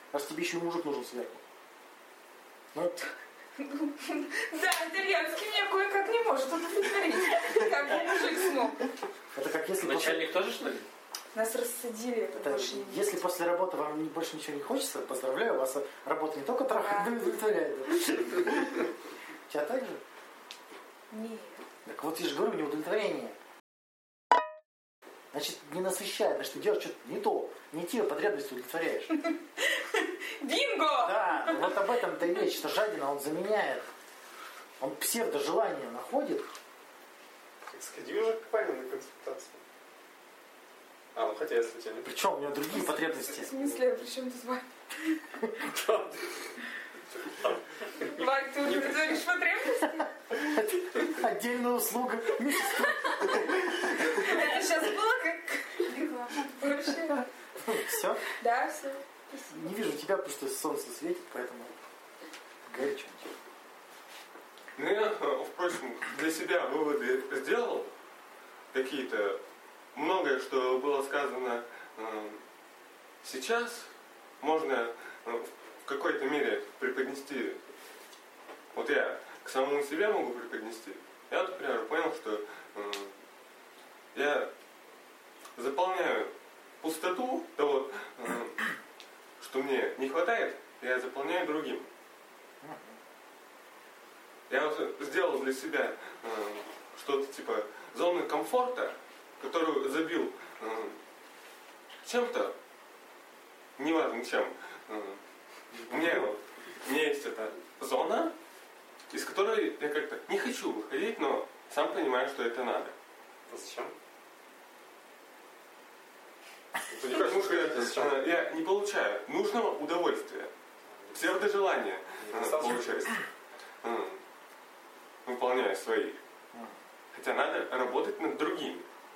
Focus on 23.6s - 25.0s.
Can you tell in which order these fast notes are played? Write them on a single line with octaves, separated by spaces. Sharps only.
B5 E5 D#5